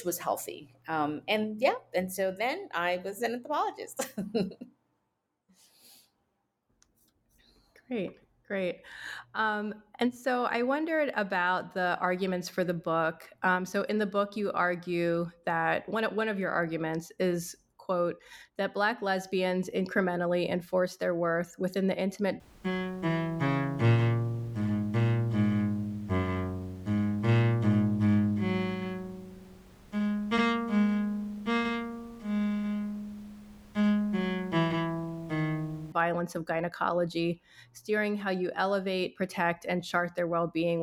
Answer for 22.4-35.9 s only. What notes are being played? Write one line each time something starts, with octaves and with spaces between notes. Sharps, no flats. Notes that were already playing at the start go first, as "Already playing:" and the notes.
F#3
E3
C#3
A#2
G#2
A#2
G#2
F#2
G#2
A#2
G#2
G#2
F#3
G#3
A#3
G#3
A#3
G#3
G#3
F#3
E3
D#3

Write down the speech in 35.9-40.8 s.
violence of gynecology, steering how you elevate, protect, and chart their well being